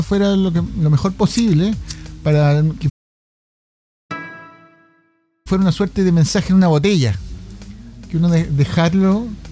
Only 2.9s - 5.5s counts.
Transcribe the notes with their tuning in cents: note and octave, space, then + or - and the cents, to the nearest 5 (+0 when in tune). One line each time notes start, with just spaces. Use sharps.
E4 +0 E5 +0